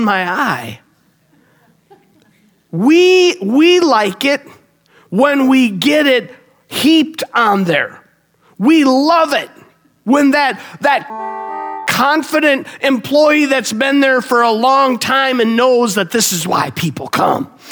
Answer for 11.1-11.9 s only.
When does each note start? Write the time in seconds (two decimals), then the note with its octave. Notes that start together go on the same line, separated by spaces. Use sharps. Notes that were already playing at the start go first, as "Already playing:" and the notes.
Already playing: A3 A5
11.18 G4
11.48 D#4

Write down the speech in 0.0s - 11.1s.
my eye. We, we like it when we get it heaped on there. We love it when that, that